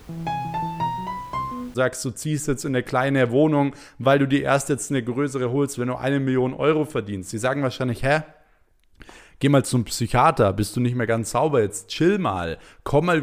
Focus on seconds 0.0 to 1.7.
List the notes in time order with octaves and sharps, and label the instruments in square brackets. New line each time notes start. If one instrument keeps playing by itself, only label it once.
[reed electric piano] E3
[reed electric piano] C3 [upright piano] G#5
[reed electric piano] E3
[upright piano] A5
[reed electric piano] E3
[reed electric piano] B2 [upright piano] A#5
[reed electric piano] F#3
[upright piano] B5
[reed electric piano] C2
[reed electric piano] C2 [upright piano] C6
[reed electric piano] B3